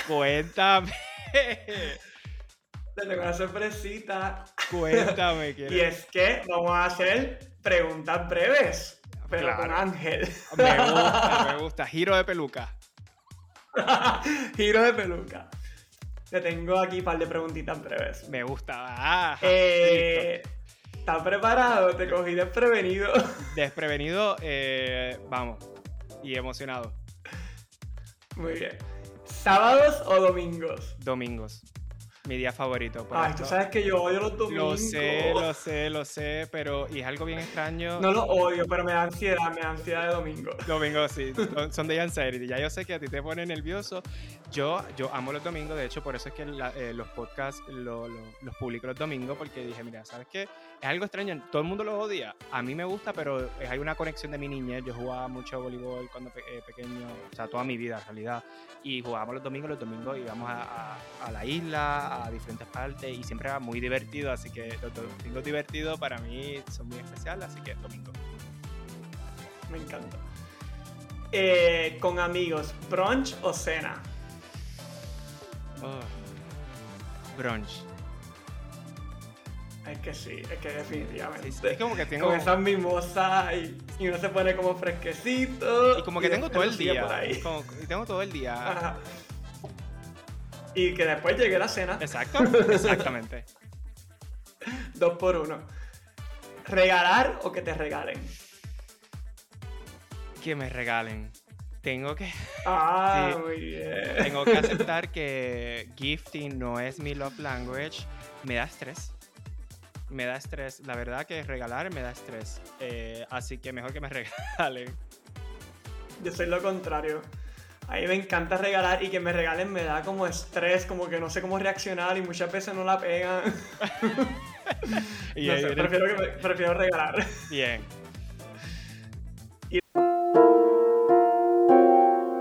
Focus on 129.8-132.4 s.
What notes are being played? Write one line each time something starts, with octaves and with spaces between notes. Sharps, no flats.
F4 E6
A3 A#3 E4 A#4
F4 A#5
C4 F#4 C#5 G5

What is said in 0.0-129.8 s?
Cuéntame. te tengo una sorpresita. Cuéntame. y es que vamos a hacer preguntas breves. Pero con Ángel. Me gusta, me gusta. Giro de peluca. Giro de peluca. Te tengo aquí un par de preguntitas breves. Me gusta. Ah, eh, ¿Estás preparado? Te cogí desprevenido. Desprevenido, eh, vamos. Y emocionado. Muy bien. ¿Sábados o domingos? Domingos. Mi día favorito. Ay, tú sabes que yo odio los domingos. Lo sé, lo sé, lo sé, pero. Y es algo bien extraño. No lo odio, pero me da ansiedad, me da ansiedad de domingo. Domingos, sí. son, de anxiety. Ya yo sé que a ti te pone nervioso. Yo, yo amo los domingos, de hecho, por eso es que eh, los podcasts los publico los domingos, porque dije, mira, ¿sabes qué? Es algo extraño. Todo el mundo lo odia. A mí me gusta, pero hay una conexión de mi niñez. Yo jugaba mucho voleibol cuando eh, pequeño, o sea, toda mi vida en realidad. Y jugábamos los domingos, los domingos íbamos a, a la isla a diferentes partes y siempre era muy divertido, así que los domingos divertidos para mí son muy especiales, así que domingo. Me encanta. Eh, con amigos, brunch o cena? Oh, brunch. Es que sí, es que definitivamente. es como que tengo. Con esas mimosas y, y, uno se pone como fresquecito. Y como que tengo todo el día. y tengo todo el día. Y que después llegue la cena. Exacto, exactamente. Dos por uno. ¿Regalar o que te regalen? Que me regalen. Tengo que. Ah, muy bien. Tengo que aceptar que gifting no es mi love language. Me da estrés. Me da estrés. La verdad que regalar me da estrés. Eh, así que mejor que me regalen. Yo soy lo contrario. A mí me encanta regalar y que me regalen me da como estrés, como que no sé cómo reaccionar y muchas veces no la pegan. prefiero, regalar. Bien. Y